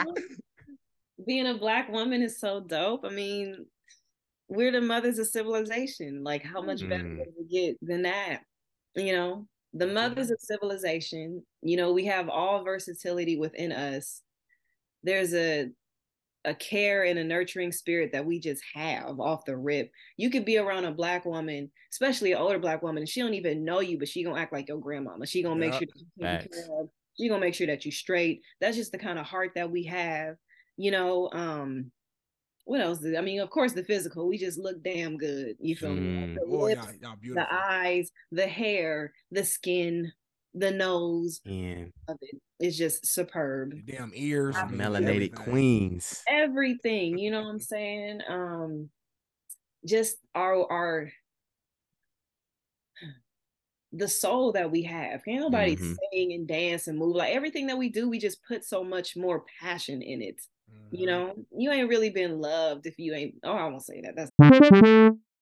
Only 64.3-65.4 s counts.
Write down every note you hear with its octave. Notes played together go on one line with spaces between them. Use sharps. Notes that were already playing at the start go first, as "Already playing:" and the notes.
D3
C4
D4
G3
A3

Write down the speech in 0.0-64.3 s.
being a black woman is so dope. I mean, we're the mothers of civilization. Like, how much better Mm. does it get than that? You know, the mothers of civilization. You know, we have all versatility within us. There's a a care and a nurturing spirit that we just have off the rip. You could be around a black woman, especially an older black woman, and she don't even know you, but she gonna act like your grandmama. She gonna make sure that you taken care of. She gonna make sure that you straight. That's just the kind of heart that we have. You know, um, what else? Did, I mean, of course, the physical. We just look damn good. You feel me? Like Mm. the Oh, lips, y'all, y'all the eyes, the hair, the skin, the nose and of it is just superb. The damn ears. Man, melanated everything. queens. everything you know what i'm saying um just our our the soul that we have can't nobody Mhm. sing and dance and move like everything that we do we just put so much more passion in it you Mhm. know you ain't really been loved if you ain't oh i won't say that that's